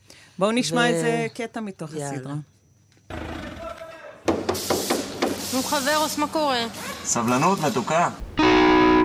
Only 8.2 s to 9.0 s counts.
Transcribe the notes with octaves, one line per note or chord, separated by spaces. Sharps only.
D#4 F#4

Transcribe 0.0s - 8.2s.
בואו נשמע ו- איזה קטע מתוך יאללה. הסדרה. נו חברוס, מה קורה? סבלנות, מתוקה.